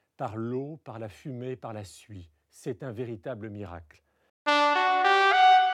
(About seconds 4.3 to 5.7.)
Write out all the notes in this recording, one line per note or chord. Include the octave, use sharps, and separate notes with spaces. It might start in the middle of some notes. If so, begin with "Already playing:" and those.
D4
F#4
G4
F#5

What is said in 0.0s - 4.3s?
par l'eau, par la fumée, par la suie. C'est un véritable miracle.